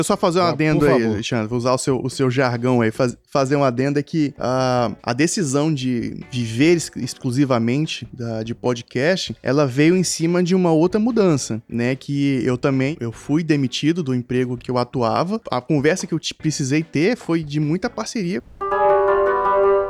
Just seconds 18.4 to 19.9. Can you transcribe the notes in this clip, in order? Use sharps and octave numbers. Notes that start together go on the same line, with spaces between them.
G4
G3 G#4
G3 F#4
G3 F4
B3 F#4
G3 G4
G3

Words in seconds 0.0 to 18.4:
só fazer um ah, adendo aí, Alexandre. Vou usar o seu, o seu jargão aí. Faz, fazer um adendo é que uh, a decisão de viver exclusivamente da, de podcast, ela veio em cima de uma outra mudança, né? Que eu também, eu fui demitido do emprego que eu atuava. A conversa que eu precisei ter foi de muita parceria